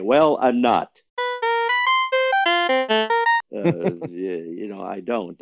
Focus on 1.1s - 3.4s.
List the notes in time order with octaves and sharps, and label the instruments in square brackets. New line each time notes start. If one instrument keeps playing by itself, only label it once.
[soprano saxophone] B4
A#4
B5
C6
C5
G5
F4
C4
A3
A#4
A#5